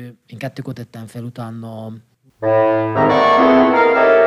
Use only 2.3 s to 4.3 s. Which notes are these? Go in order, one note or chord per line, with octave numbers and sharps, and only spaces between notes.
A2
D#2 G#2 D#3 C4 E5 A#5
A3 A#3 D5 F#5 C#6
A3 B3 C4 E4 F4 G#4
A#4 D#5 F5
D#4 G4 A4 A#4 C#5 E5